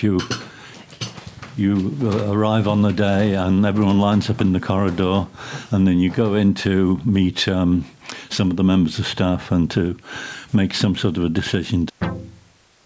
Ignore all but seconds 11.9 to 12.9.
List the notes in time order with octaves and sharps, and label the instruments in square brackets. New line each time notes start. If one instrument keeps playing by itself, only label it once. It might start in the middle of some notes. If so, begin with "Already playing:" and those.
[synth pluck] F2 A2 E3 F#3 C4